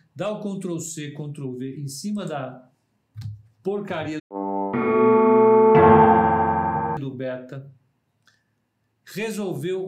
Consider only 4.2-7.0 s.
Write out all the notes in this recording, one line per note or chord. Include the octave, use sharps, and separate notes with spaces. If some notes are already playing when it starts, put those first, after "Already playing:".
G2
B2 A3
A1 F2 D#3 F5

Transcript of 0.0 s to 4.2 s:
dar o Ctrl C, Ctrl V em cima da porcaria